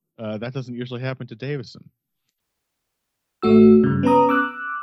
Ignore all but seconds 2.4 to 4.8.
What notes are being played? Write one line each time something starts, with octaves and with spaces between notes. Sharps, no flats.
A1 A3 F#4 E6
G2 C#3
B3 C#4 B4 A#5 D#6
D6 E6 F#6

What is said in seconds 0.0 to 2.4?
uh, that doesn't usually happen to Deiveson.